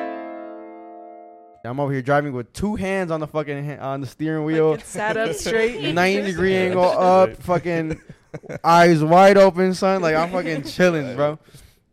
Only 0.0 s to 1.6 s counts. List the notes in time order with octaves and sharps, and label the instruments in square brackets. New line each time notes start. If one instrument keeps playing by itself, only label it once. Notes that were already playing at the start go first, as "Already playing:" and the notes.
Already playing: [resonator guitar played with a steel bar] A3 C4 E4 A4 [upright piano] D#5 F5